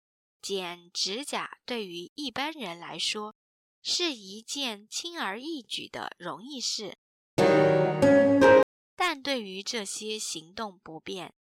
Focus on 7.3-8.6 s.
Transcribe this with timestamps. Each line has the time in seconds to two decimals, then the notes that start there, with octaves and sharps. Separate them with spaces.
7.38 D#3 F#3 G3
8.02 C#4
8.41 G#4 A#4 C5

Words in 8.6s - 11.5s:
但对于这些行动不便、